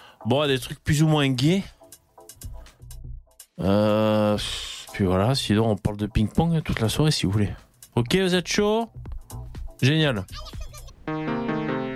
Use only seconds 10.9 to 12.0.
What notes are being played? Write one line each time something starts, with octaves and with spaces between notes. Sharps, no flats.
D#3
C3 A#3
D#3 A3
C3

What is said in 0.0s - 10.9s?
Bon, des trucs plus ou moins gays. Euh, puis voilà, sinon on parle de ping-pong toute la soirée si vous voulez. Ok, vous êtes chaud? Génial.